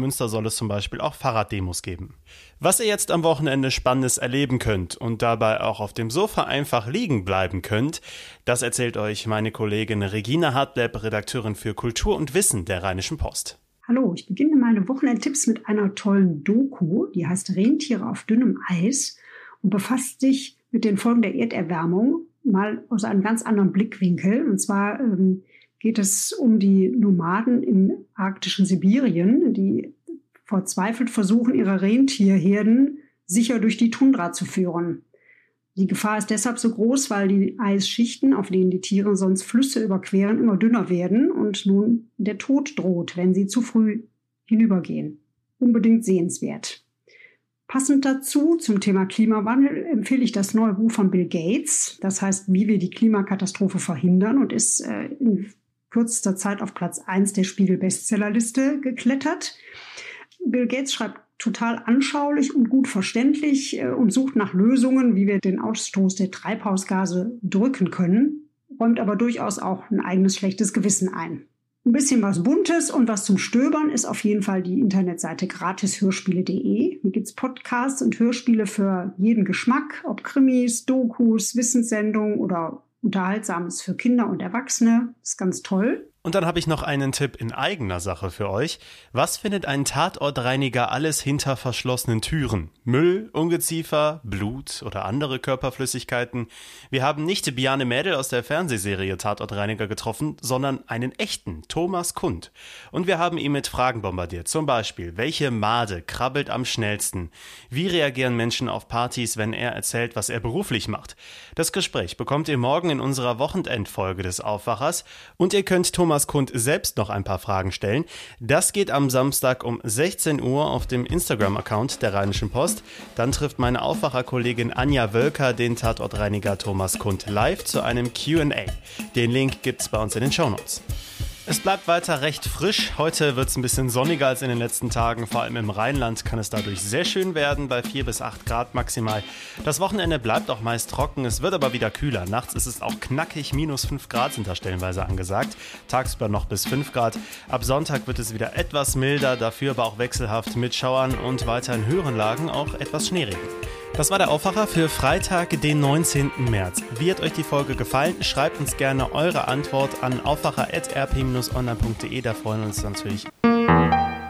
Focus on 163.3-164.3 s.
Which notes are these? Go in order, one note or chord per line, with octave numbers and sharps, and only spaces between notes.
A#3
E2
G5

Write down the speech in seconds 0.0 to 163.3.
Münster soll es zum Beispiel auch Fahrraddemos geben. Was ihr jetzt am Wochenende Spannendes erleben könnt und dabei auch auf dem Sofa einfach liegen bleiben könnt, das erzählt euch meine Kollegin Regina Hartleb, Redakteurin für Kultur und Wissen der Rheinischen Post. Hallo, ich beginne meine Wochenendtipps mit einer tollen Doku, die heißt Rentiere auf dünnem Eis und befasst sich mit den Folgen der Erderwärmung mal aus einem ganz anderen Blickwinkel. Und zwar ähm, geht es um die Nomaden im arktischen Sibirien, die verzweifelt versuchen, ihre Rentierherden sicher durch die Tundra zu führen. Die Gefahr ist deshalb so groß, weil die Eisschichten, auf denen die Tiere sonst Flüsse überqueren, immer dünner werden und nun der Tod droht, wenn sie zu früh hinübergehen. Unbedingt sehenswert. Passend dazu zum Thema Klimawandel empfehle ich das neue Buch von Bill Gates. Das heißt, wie wir die Klimakatastrophe verhindern und ist äh, in kürzester Zeit auf Platz eins der Spiegel-Bestsellerliste geklettert. Bill Gates schreibt total anschaulich und gut verständlich äh, und sucht nach Lösungen, wie wir den Ausstoß der Treibhausgase drücken können, räumt aber durchaus auch ein eigenes schlechtes Gewissen ein. Ein bisschen was Buntes und was zum Stöbern ist auf jeden Fall die Internetseite gratishörspiele.de. Hier gibt's Podcasts und Hörspiele für jeden Geschmack, ob Krimis, Dokus, Wissenssendungen oder Unterhaltsames für Kinder und Erwachsene. Ist ganz toll. Und dann habe ich noch einen Tipp in eigener Sache für euch. Was findet ein Tatortreiniger alles hinter verschlossenen Türen? Müll, Ungeziefer, Blut oder andere Körperflüssigkeiten? Wir haben nicht Biane Mädel aus der Fernsehserie Tatortreiniger getroffen, sondern einen echten, Thomas Kund. Und wir haben ihn mit Fragen bombardiert. Zum Beispiel, welche Made krabbelt am schnellsten? Wie reagieren Menschen auf Partys, wenn er erzählt, was er beruflich macht? Das Gespräch bekommt ihr morgen in unserer Wochenendfolge des Aufwachers und ihr könnt Thomas Thomas Kund selbst noch ein paar Fragen stellen. Das geht am Samstag um 16 Uhr auf dem Instagram-Account der Rheinischen Post. Dann trifft meine Aufwacherkollegin Anja Wölker den Tatortreiniger Thomas Kund live zu einem Q&A. Den Link gibt's bei uns in den Shownotes. Es bleibt weiter recht frisch. Heute wird es ein bisschen sonniger als in den letzten Tagen. Vor allem im Rheinland kann es dadurch sehr schön werden, bei 4 bis 8 Grad maximal. Das Wochenende bleibt auch meist trocken, es wird aber wieder kühler. Nachts ist es auch knackig, minus 5 Grad sind da stellenweise angesagt. Tagsüber noch bis 5 Grad. Ab Sonntag wird es wieder etwas milder, dafür aber auch wechselhaft mit Schauern und weiter in höheren Lagen auch etwas Schneeregen. Das war der Aufwacher für Freitag, den 19. März. Wie hat euch die Folge gefallen? Schreibt uns gerne eure Antwort an aufwacher.rp-online.de. Da freuen wir uns natürlich